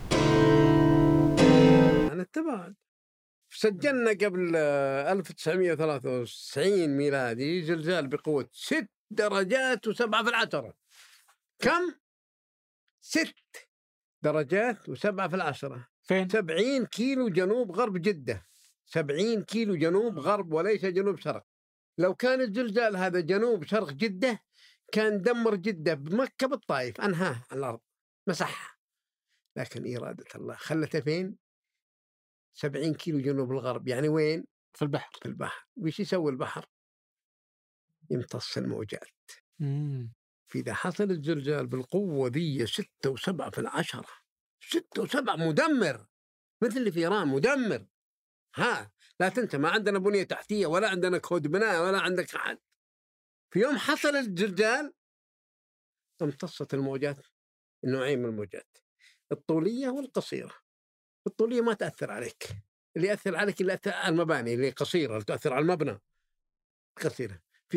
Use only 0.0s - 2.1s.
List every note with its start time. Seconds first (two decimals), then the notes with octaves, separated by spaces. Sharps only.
0.11 D2 B2 D3 D#4 E4 C5
1.37 D#3 F3 B3 C4 D#4 A4